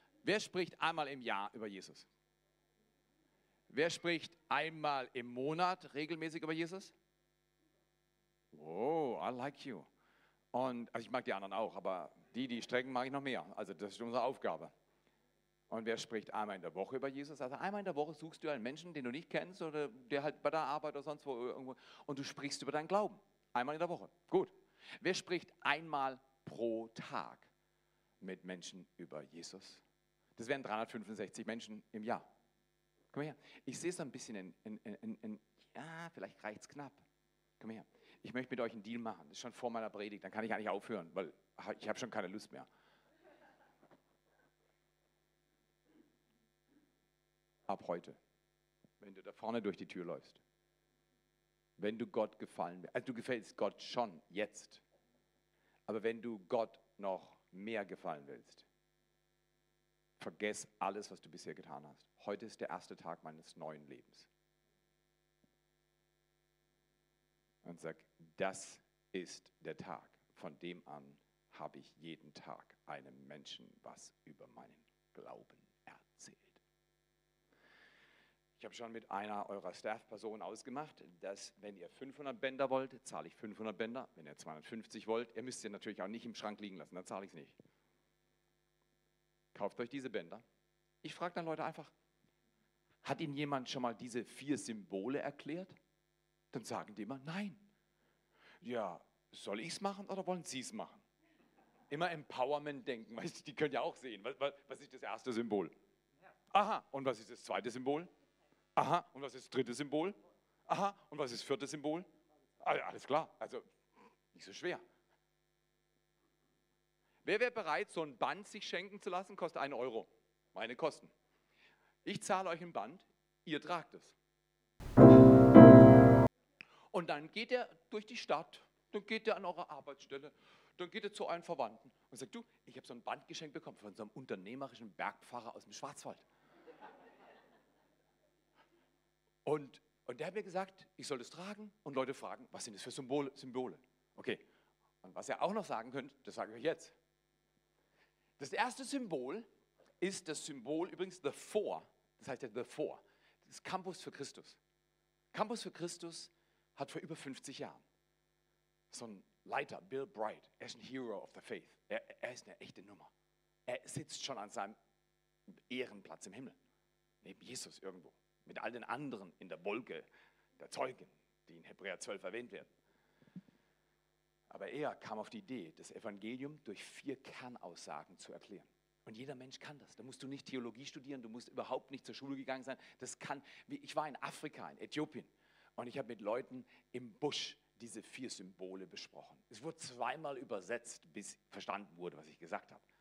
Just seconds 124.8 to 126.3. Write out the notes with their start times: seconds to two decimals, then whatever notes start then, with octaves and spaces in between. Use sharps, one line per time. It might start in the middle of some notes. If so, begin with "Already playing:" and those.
124.97 C2 A#2 G3 C4 E4
125.55 C2 A#2 G3 C4 E4